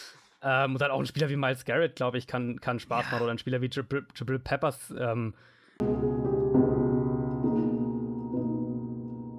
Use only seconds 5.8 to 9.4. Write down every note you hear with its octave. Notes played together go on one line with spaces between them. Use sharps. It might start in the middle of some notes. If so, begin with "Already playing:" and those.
Already playing: C#2 B2 G#3 B3 G#4
G#4
G4
C#2 B2 G#3 B3
B2 A#3 D#4 G#4
B2 A#3 D#4 B4